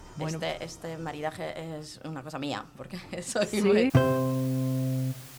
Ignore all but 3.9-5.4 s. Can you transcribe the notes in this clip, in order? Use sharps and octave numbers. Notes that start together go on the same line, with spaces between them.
C3 C5